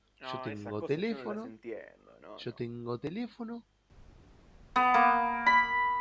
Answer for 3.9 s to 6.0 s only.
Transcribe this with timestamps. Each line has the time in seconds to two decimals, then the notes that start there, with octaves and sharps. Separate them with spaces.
4.76 B3
4.94 A#3
5.46 B5